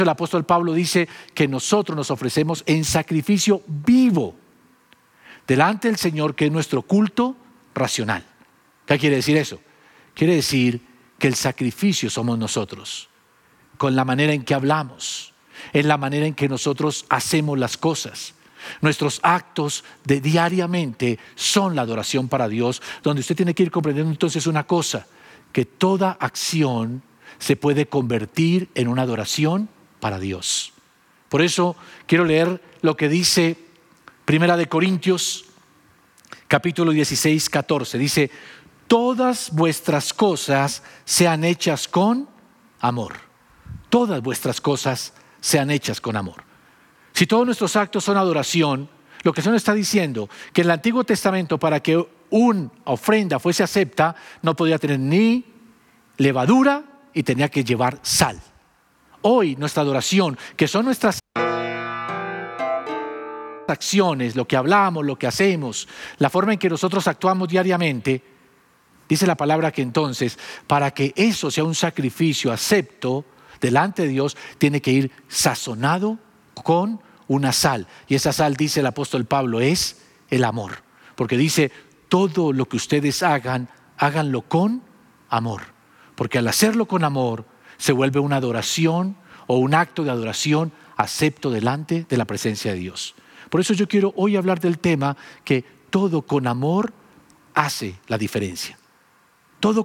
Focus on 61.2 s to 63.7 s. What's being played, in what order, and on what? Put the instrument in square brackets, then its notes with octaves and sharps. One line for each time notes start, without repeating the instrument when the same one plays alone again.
[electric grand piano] A#2 B4 [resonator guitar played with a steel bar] E3
[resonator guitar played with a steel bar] F3 G3
C4 E5
D4 D#4 A4